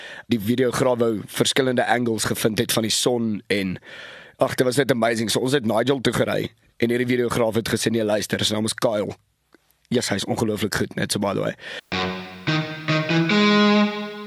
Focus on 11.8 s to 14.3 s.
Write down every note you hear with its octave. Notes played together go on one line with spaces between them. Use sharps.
F#2
D#3
D#3
E3
G#3